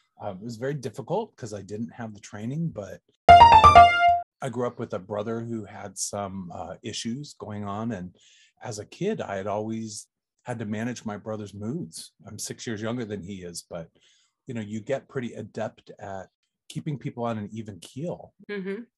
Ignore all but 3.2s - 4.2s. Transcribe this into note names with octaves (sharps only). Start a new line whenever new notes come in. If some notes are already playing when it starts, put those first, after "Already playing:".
F5
A#5
A5
D6
F5